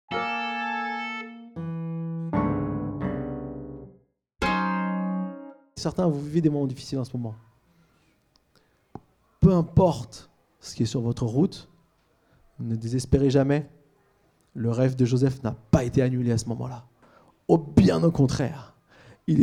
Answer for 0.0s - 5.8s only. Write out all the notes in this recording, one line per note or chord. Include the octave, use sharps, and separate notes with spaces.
A#3 A4 A#4 D5 G#5
E3
G1 C#2 G#2 G#3 A3 B3 D4 C#6
C2 C#3 G3 B3
F#3 C#4 D#4 C5 C6